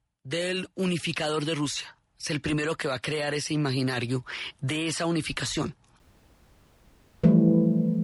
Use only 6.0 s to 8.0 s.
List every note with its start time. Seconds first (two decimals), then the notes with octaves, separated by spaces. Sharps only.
7.24 E3 F3 G3 A3 B4